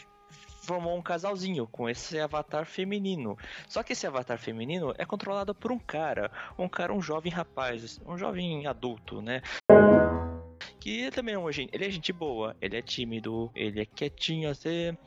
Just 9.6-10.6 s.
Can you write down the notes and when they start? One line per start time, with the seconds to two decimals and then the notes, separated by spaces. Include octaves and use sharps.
9.70 G#3
9.90 E2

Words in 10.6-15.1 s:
Que também é um ele é gente boa, ele é tímido, ele é quietinho assim,